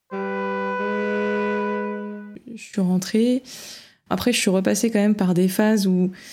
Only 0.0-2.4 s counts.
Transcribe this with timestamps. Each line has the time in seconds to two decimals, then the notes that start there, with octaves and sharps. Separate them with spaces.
0.12 G3 B4
0.79 G#3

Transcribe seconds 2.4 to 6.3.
je suis rentrée. Après, je suis repassée quand même par des phases où